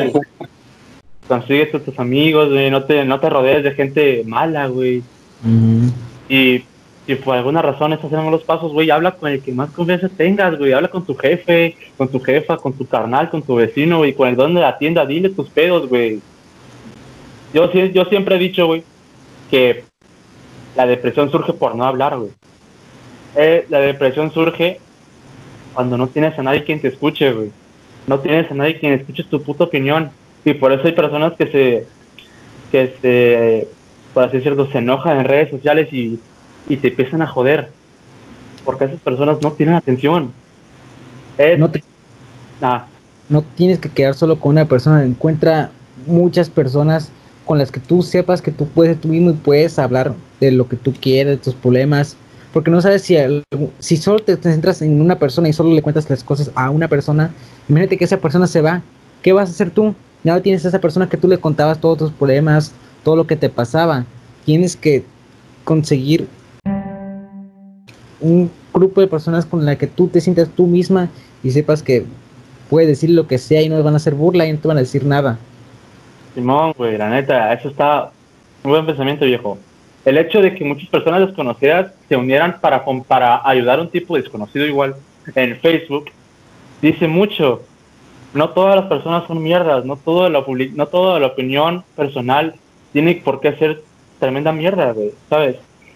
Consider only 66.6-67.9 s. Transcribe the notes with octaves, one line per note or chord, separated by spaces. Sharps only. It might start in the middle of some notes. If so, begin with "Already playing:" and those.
G3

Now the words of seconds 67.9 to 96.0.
un grupo de personas con la que tú te sientas tú misma y sepas que puedes decir lo que sea y no van a hacer burla y no te van a decir nada. Simón, güey, la neta, eso está muy buen pensamiento, viejo. El hecho de que muchas personas desconocidas se unieran para, para ayudar a un tipo desconocido igual en Facebook dice mucho. No todas las personas son mierdas, no, todo la, no toda la opinión personal tiene por qué ser tremenda mierda, güey, ¿sabes?